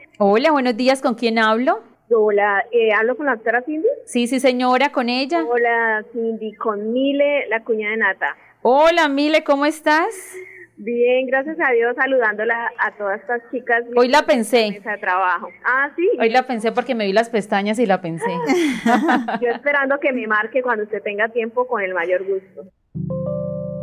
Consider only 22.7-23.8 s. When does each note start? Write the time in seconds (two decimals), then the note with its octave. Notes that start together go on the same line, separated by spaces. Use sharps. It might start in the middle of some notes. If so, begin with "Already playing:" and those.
22.95 F2 C3 D#3 F#3
23.10 C5
23.26 D5